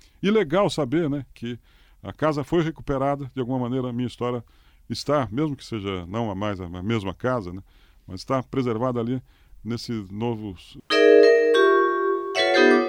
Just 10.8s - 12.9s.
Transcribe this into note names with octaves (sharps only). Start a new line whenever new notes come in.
D#4 G#4 A#4 D5 E5
A#4 E5
F4 G4 C#6
F4 A4 B4 C#5 E5 F#5
B3 D#4 F4 G4 A4 C5
D6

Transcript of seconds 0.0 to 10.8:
E legal saber né, que a casa foi recuperada, de alguma maneira a minha história está, mesmo que seja não a mais a mesma casa, né, mas está preservada ali nesse novo